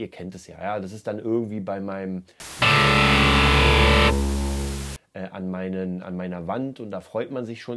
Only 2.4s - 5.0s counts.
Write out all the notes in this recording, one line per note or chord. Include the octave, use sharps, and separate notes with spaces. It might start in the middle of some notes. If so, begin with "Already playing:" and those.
C#2 A2 D3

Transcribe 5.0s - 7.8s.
äh, an, meinen, an meiner Wand und da freut man sich schon.